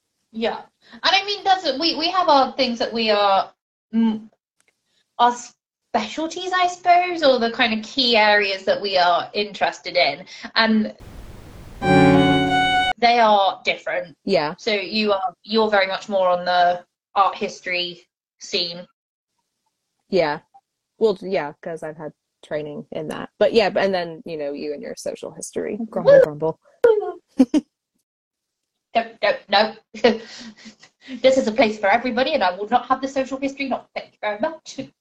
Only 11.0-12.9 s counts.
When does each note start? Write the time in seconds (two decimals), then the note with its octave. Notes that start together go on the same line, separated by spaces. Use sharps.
11.83 F#2 D3 F#3 C#4 G5
12.17 F#5
12.50 F#5